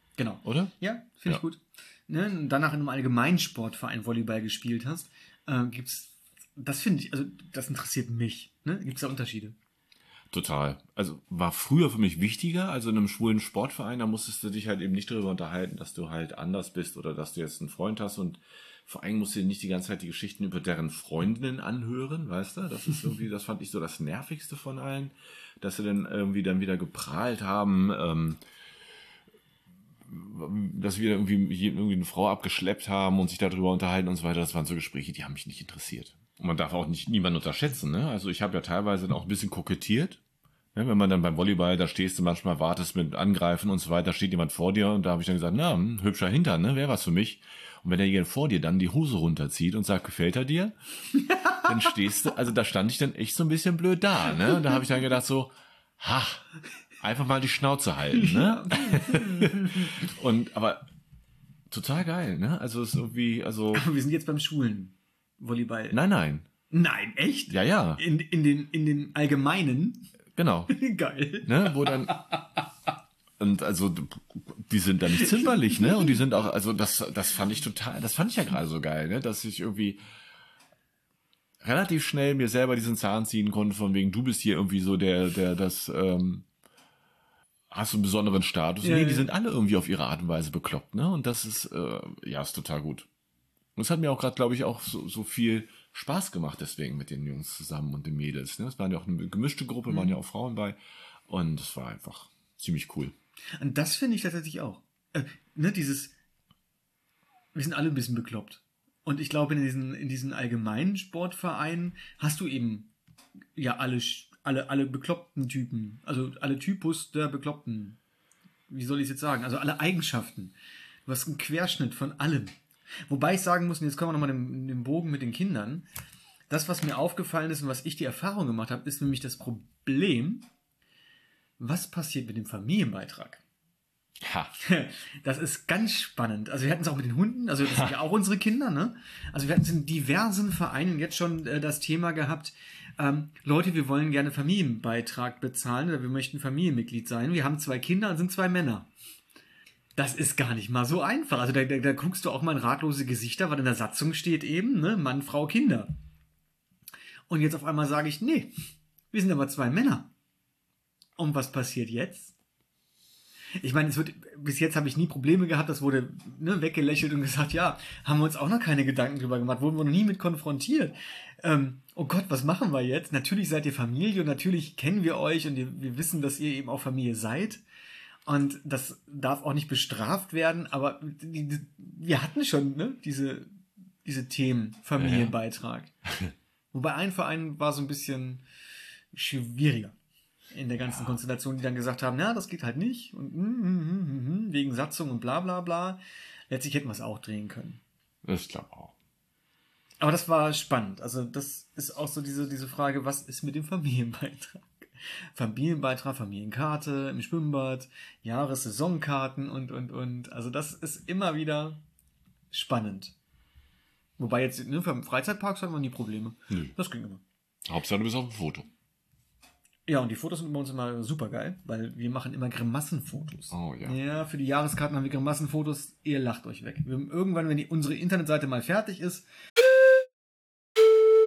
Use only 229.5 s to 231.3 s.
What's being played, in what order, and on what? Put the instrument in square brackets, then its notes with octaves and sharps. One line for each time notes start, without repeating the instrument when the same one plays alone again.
[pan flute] A#4
C5
A4